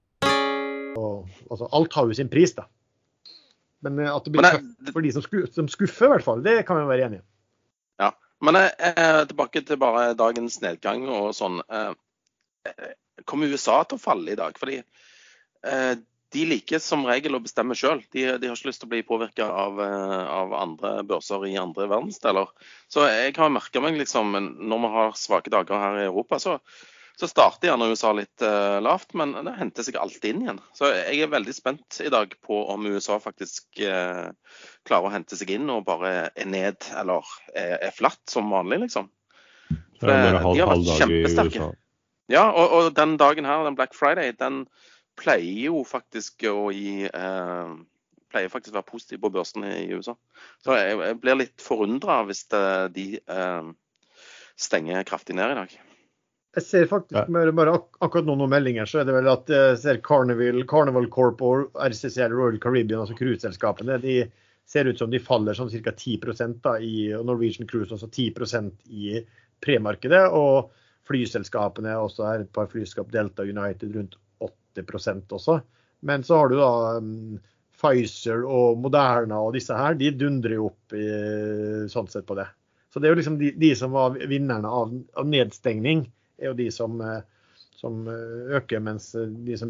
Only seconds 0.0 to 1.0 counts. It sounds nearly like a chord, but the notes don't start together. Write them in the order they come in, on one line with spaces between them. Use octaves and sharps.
C#4 G#4 D5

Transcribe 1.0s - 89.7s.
Og, altså, alt har jo sin pris, da. Men eh, at det blir jeg- tøft for de som, sku, som skuffer, i hvert fall, det kan vi være enige i. Ja. Men jeg, jeg, tilbake til bare dagens nedgang og sånn. Kommer USA til å falle i dag? Fordi eh, de liker som regel å bestemme sjøl. De, de har ikke lyst til å bli påvirka av, eh, av andre børser i andre verdensdeler. Så jeg har merka meg liksom når vi har svake dager her i Europa, så, så starter gjerne USA litt uh, lavt, men det henter seg alltid inn igjen. Så jeg er veldig spent i dag på om USA faktisk uh, klarer å hente seg inn og bare er ned eller er, er flatt som vanlig, liksom. Er det de har vært kjempesterke. Ja, og, og den dagen her, den Black Friday, den pleier jo faktisk å gi eh, Pleier faktisk å være positiv på børsen i USA. Så jeg, jeg blir litt forundra hvis det, de eh, stenger kraftig ned i dag. Jeg ser faktisk med, bare, bare ak akkurat nå noen meldinger, så er det vel at jeg ser Carnival, Carnival Corp og RCCL Royal Caribbean, altså cruiseselskapene, de ser ut som de faller sånn ca. 10 da, i Norwegian Cruise altså 10% i premarkedet. Og flyselskapene også er et par flyselskap, Delta United rundt 8 også. Men så har du da um, Pfizer og Moderna og disse her, de dundrer jo opp i, sånn sett på det. Så det er jo liksom de, de som var vinnerne av, av nedstengning, er jo de som, eh, som eh, øker, mens de som